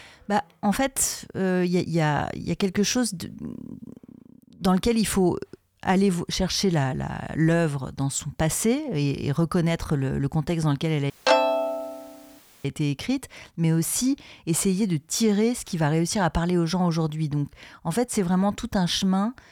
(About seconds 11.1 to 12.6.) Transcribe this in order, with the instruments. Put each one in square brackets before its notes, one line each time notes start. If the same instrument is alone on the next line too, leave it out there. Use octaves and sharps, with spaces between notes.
[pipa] C4 D4 E5